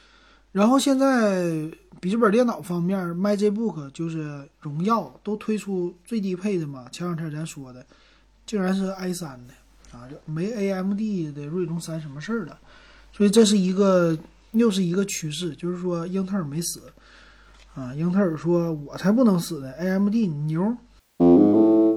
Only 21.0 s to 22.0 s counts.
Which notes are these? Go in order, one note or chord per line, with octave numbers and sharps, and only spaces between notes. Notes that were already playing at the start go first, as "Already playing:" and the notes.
F2
G#2
A2